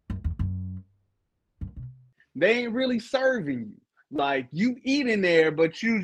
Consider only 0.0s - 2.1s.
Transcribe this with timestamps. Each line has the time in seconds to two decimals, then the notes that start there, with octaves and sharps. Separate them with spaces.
0.10 F#2
0.24 E2
0.39 F#2
1.61 F#2
1.76 B2